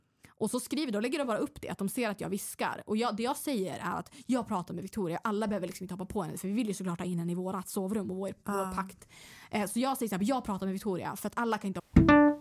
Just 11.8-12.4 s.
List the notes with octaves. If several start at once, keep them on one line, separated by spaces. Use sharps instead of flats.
E4
D4